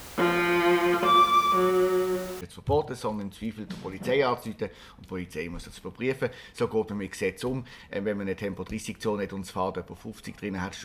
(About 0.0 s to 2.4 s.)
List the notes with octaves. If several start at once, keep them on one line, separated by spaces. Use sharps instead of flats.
F3
D6
F#3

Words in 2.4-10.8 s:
jetzt verboten, sondern im Zweifel der Polizei anzuleiten und die Polizei muss das überprüfen. So geht man mit Gesetz um. Ähm, wenn man eine Tempo 30 Zone hat und es fährt etwa 50 drin, hättest